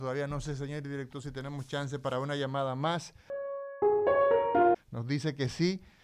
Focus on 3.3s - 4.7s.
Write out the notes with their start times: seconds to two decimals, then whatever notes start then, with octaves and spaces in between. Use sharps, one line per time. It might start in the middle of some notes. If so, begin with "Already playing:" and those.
Already playing: C#5
3.82 G#4
4.07 C#5
4.31 A#4
4.55 F4